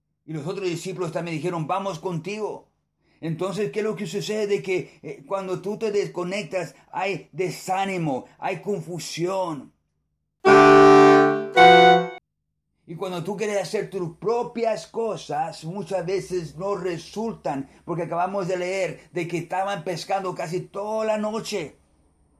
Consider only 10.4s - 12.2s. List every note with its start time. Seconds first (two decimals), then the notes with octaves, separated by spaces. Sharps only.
10.45 D3 A3 G4
11.56 F3 F#4 B4 F#5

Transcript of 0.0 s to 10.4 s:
Y los otros discípulos también dijeron, vamos contigo. Entonces, ¿qué es lo que sucede? De que eh, cuando tú te desconectas hay desánimo, hay confusión.